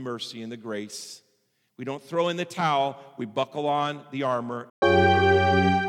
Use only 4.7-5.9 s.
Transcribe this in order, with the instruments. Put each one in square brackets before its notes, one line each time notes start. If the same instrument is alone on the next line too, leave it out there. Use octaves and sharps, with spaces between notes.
[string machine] F#2 G4 G6 [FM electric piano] F4 G#4 C#5 [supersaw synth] G5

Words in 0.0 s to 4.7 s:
mercy and the grace. We don't throw in the towel, we buckle on the armor,